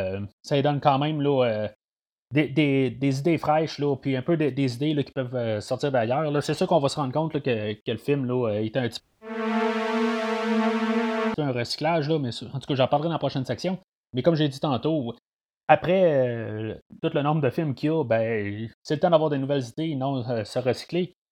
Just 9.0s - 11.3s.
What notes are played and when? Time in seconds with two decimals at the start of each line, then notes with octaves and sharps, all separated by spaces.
9.21 A3 A#3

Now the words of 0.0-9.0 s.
ça lui donne quand même là, des, idées fraîches, là, puis un peu des, idées là, qui peuvent euh, sortir d'ailleurs. C'est sûr qu'on va se rendre compte que, le film là, euh, est un petit